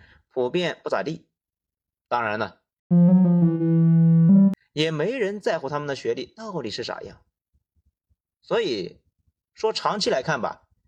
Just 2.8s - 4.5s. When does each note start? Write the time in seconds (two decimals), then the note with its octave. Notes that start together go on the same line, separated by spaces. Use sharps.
2.91 F3
3.08 F#3
3.24 F3
3.42 E3
3.60 E3
4.29 G3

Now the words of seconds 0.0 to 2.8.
普遍不咋地。当然了，